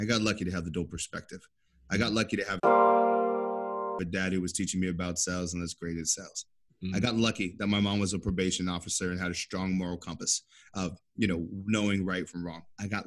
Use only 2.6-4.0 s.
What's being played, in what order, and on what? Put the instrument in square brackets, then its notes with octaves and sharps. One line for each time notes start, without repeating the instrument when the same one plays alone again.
[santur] G3 A#3 C5 F5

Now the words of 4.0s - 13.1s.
a dad who was teaching me about sales and that's great at sales. Mm. I got lucky that my mom was a probation officer and had a strong moral compass of, you know, knowing right from wrong. I got